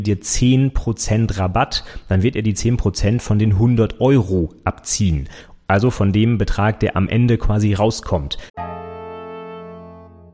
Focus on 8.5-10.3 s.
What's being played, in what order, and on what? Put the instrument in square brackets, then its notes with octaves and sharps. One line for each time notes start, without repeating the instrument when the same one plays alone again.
[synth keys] F2 G#4 D#5 [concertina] A3 [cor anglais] A4 [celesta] F5 A5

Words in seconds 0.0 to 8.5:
dir 10% Rabatt, dann wird er die 10% von den 100 Euro abziehen. Also von dem Betrag, der am Ende quasi rauskommt.